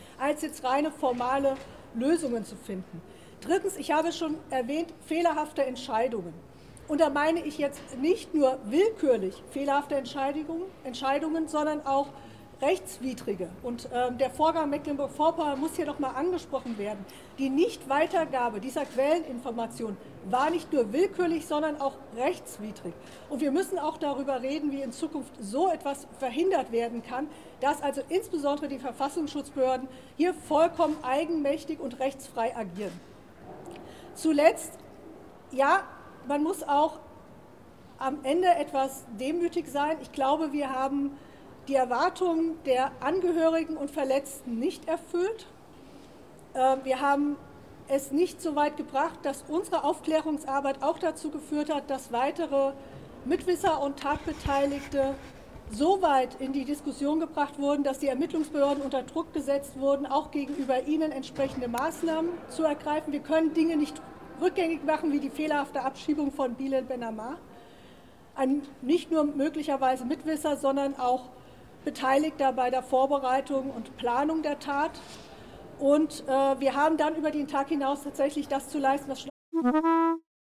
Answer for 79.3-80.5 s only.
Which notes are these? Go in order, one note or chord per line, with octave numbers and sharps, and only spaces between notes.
E4
B3
D#4
E4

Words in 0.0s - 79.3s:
als jetzt reine formale Lösungen zu finden. Drittens, ich habe schon erwähnt, fehlerhafte Entscheidungen. Und da meine ich jetzt nicht nur willkürlich fehlerhafte Entscheidungen, Entscheidungen sondern auch rechtswidrige. Und ähm, der Vorgang Mecklenburg-Vorpommern muss hier noch mal angesprochen werden. Die Nichtweitergabe dieser Quelleninformation war nicht nur willkürlich, sondern auch rechtswidrig. Und wir müssen auch darüber reden, wie in Zukunft so etwas verhindert werden kann, dass also insbesondere die Verfassungsschutzbehörden hier vollkommen eigenmächtig und rechtsfrei agieren. Zuletzt, ja, man muss auch am Ende etwas demütig sein. Ich glaube, wir haben die Erwartungen der Angehörigen und Verletzten nicht erfüllt. Ähm, wir haben es nicht so weit gebracht, dass unsere Aufklärungsarbeit auch dazu geführt hat, dass weitere Mitwisser und Tatbeteiligte so weit in die Diskussion gebracht wurden, dass die Ermittlungsbehörden unter Druck gesetzt wurden, auch gegenüber ihnen entsprechende Maßnahmen zu ergreifen. Wir können Dinge nicht rückgängig machen, wie die fehlerhafte Abschiebung von Bilal Benamar. Ein nicht nur möglicherweise Mitwisser, sondern auch Beteiligter bei der Vorbereitung und Planung der Tat. Und äh, wir haben dann über den Tag hinaus tatsächlich das zu leisten, was schon